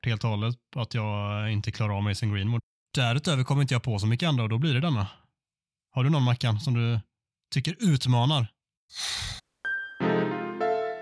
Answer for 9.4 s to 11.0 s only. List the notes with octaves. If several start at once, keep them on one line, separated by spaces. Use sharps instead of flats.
G6
C3 F3 G#3 D#4 A4
F4
A4 E5 F5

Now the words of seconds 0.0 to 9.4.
helt och hållet att jag inte klarar av Mason Greenwood. Därutöver kommer inte jag på så mycket andra och då blir det denna. Har du någon Mackan som du tycker utmanar?